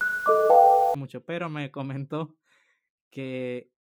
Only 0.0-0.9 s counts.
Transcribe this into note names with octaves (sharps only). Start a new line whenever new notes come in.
F#6
A4 D#5 D6
B4 F5 G5 A5